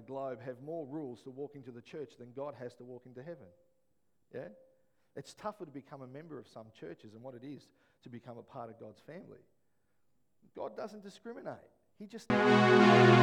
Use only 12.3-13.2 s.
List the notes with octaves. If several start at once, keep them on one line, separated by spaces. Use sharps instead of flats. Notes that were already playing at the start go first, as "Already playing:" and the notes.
Already playing: B2 G#3
F#4
F4